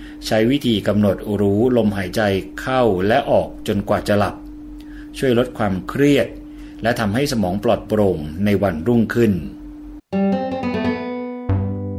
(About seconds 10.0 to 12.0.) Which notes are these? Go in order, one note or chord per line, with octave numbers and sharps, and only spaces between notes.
G3
C4
C4
B3
A3
B3
G2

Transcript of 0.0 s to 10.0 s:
ใช้วิธีกำหนดรู้ลมหายใจเข้าและออกจนกว่าจะหลับช่วยลดความเครียดและทำให้สมองปลอดโปร่งในวันรุ่งขึ้น